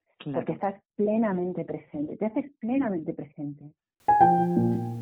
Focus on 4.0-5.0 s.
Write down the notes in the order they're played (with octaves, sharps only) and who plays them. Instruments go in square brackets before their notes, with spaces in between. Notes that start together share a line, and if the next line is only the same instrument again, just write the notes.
[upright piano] G#5
F3 G5
F3
A#2
A#2